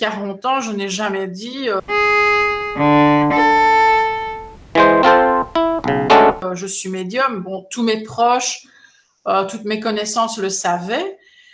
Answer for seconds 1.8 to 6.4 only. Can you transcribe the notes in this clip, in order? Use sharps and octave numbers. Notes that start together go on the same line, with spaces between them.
G#4
D3
A4
E3 G#3 C5
C4 F4 A4 C5
E4
B1 C#3
G#3 A3 C#4 D4 F#4 A4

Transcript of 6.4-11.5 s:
je suis médium. Bon, tous mes proches, toutes mes connaissances le savaient.